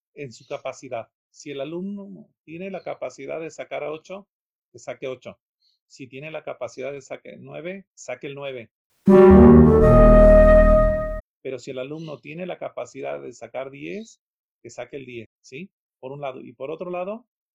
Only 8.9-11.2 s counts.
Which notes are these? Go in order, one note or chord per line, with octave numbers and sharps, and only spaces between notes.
G3 F#4
D#2
A4
D#1 D#5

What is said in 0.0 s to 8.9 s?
en su capacidad. Si el alumno tiene la capacidad de sacar 8, que saque 8. Si tiene la capacidad de sacar 9, saque el 9.